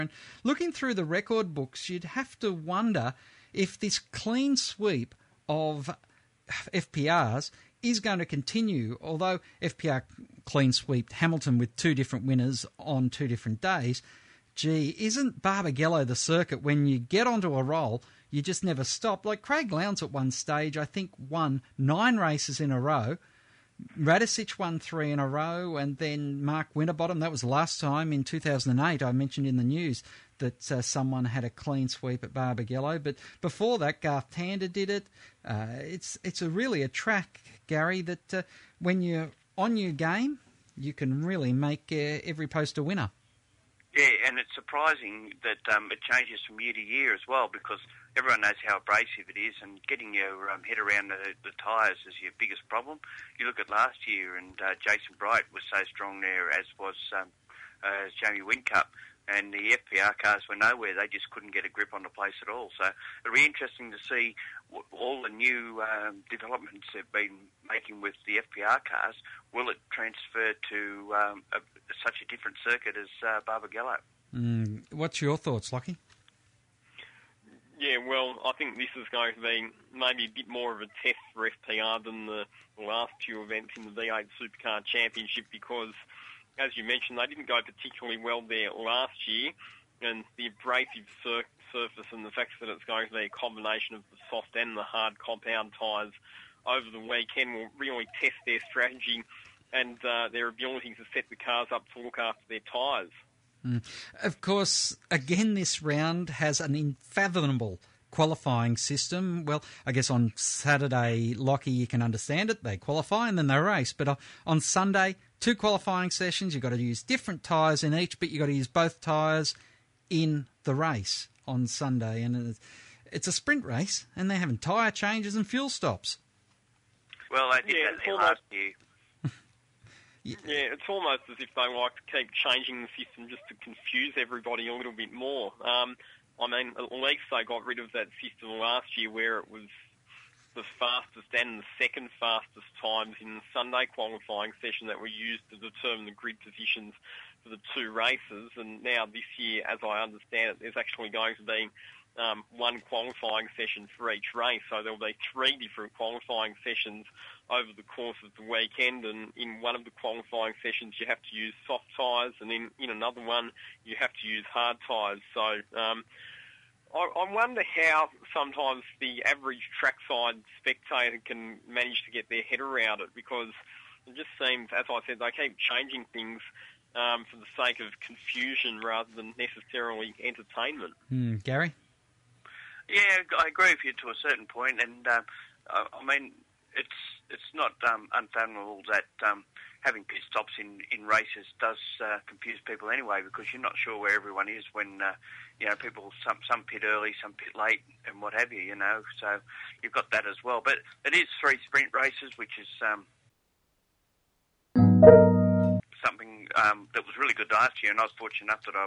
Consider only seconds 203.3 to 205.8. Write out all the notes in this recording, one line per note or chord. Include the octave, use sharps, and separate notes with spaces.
G#2 F#3 B3
A#4 D#5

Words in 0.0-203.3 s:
And looking through the record books, you'd have to wonder if this clean sweep of FPRs is going to continue, although FPR clean sweeped Hamilton with two different winners on two different days. Gee, isn't Barbagallo the circuit when you get onto a roll, you just never stop? Like Craig Lowndes at one stage, I think, won nine races in a row Radicic won three in a row, and then Mark Winterbottom. That was last time in 2008. I mentioned in the news that uh, someone had a clean sweep at Barbagallo, but before that, Garth Tander did it. Uh, it's it's a really a track, Gary, that uh, when you're on your game, you can really make uh, every post a winner. Yeah, and it's surprising that um, it changes from year to year as well because everyone knows how abrasive it is, and getting your um, head around the, tyres is your biggest problem. You look at last year, and uh, Jason Bright was so strong there, as was um, uh, Jamie Whincup, and the FPR cars were nowhere. They just couldn't get a grip on the place at all. So it'll be interesting to see what, all the new um, developments they've been making with the FPR cars. Will it transfer to um, a, such a different circuit as uh, Barbagallo? Mm, what's your thoughts, Lockie? Yeah, well, I think this is going to be maybe a bit more of a test for FPR than the last few events in the V8 Supercar Championship because, as you mentioned, they didn't go particularly well there last year, and the abrasive sur- surface and the fact that it's going to be a combination of the soft and the hard compound tyres over the weekend will really test their strategy and uh, their ability to set the cars up to look after their tyres. Mm. Of course, again, this round has an unfathomable qualifying system. Well, I guess on Saturday, Lockie, you can understand it. They qualify and then they race. But on Sunday, two qualifying sessions. You've got to use different tyres in each, but you've got to use both tyres in the race on Sunday. And it's a sprint race, and they're having tyre changes and fuel stops. Well, I did yeah, that last year. Yeah, it's almost as if they like to keep changing the system just to confuse everybody a little bit more. Um, I mean, at least they got rid of that system last year where it was the fastest and the second fastest times in the Sunday qualifying session that were used to determine the grid positions for the two races. And now this year, as I understand it, there's actually going to be um, one qualifying session for each race. So there'll be three different qualifying sessions over the course of the weekend. And in one of the qualifying sessions, you have to use soft tyres, and in, in another one, you have to use hard tyres. So um, I, I wonder how sometimes the average trackside spectator can manage to get their head around it because it just seems, as I said, they keep changing things um, for the sake of confusion rather than necessarily entertainment. Mm, Gary? Yeah, I agree with you to a certain point, and uh, I mean, it's it's not um, unfathomable that um, having pit stops in, in races does uh, confuse people anyway because you're not sure where everyone is when uh, you know people some some pit early, some pit late, and what have you. You know, so you've got that as well. But it is three sprint races, which is um,